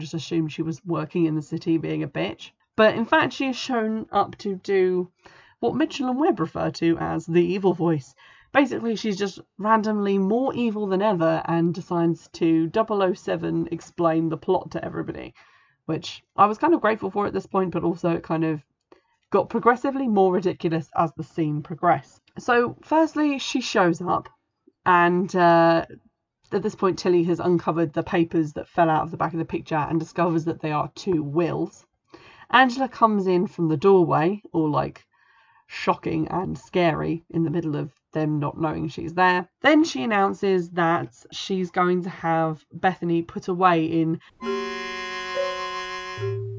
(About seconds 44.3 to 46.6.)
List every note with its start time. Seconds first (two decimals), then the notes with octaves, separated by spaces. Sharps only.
44.42 F#3 A#3 G4 C6
45.35 C5 C#5
46.17 A2 G4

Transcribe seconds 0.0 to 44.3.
just assumed she was working in the city being a bitch. But in fact, she is shown up to do what Mitchell and Webb refer to as the evil voice. Basically, she's just randomly more evil than ever and decides to 007 explain the plot to everybody, which I was kind of grateful for at this point, but also it kind of got progressively more ridiculous as the scene progressed. So, firstly, she shows up, and uh, at this point, Tilly has uncovered the papers that fell out of the back of the picture and discovers that they are two wills. Angela comes in from the doorway, all like shocking and scary in the middle of them not knowing she's there. Then she announces that she's going to have Bethany put away in